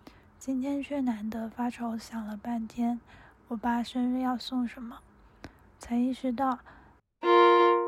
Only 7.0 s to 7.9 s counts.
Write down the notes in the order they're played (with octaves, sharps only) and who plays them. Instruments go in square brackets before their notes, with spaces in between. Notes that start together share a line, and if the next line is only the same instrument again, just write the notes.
[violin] F4 A#4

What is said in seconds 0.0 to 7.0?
今天却难得发愁，想了半天，我爸生日要送什么，才意识到。